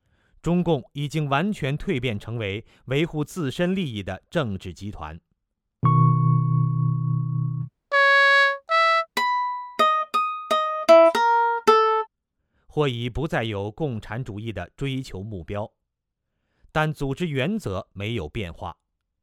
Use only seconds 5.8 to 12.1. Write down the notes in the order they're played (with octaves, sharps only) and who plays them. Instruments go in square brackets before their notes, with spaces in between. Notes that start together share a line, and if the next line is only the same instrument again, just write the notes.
[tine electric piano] B2 D#3 C#6
[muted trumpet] C#5
E5
[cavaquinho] B5
D#5
D#6
D#5
E4
A#4
A4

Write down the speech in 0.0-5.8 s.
中共已经完全蜕变成为维护自身利益的政治集团，